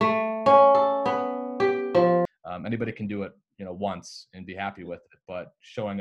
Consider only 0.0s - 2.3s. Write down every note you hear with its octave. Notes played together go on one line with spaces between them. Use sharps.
A3
C#4
A4
B3
G4
F3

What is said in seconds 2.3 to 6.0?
Um, anybody can do it, you know, once and be happy with it, but showing